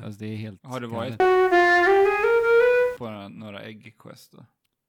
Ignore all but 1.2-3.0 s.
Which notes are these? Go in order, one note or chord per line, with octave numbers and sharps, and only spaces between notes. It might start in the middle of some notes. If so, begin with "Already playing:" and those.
Already playing: F#4
F4
G4
G#4
A#4
A#4
B4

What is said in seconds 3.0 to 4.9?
på några, några äggquest då?